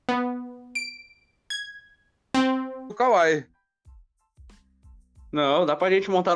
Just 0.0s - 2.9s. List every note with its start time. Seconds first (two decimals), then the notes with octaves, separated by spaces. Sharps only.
0.09 B3
0.75 D7
1.50 G#6
2.34 C4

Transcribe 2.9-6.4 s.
o Kawhi. Não, dá pra gente montar